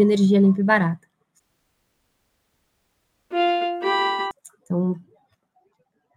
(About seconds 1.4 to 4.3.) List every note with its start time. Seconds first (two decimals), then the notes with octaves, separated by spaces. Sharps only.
3.32 F4 F5
3.82 G4 B5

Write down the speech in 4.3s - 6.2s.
Então,